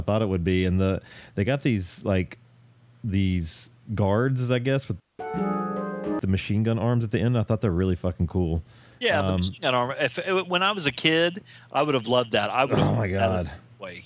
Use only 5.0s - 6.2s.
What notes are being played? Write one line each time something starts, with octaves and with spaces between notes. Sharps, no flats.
A4 F#5
F3 G3 D4 G#4
C5
G#3 D#4 G#4 D5